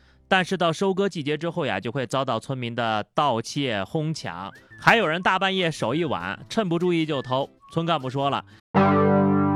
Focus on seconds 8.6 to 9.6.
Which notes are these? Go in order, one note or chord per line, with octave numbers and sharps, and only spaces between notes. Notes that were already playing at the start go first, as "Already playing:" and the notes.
G2 D3 G3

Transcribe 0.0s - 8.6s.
但是到收割季节之后呀，就会遭到村民的盗窃、哄抢，还有人大半夜守一晚，趁不注意就偷。村干部说了，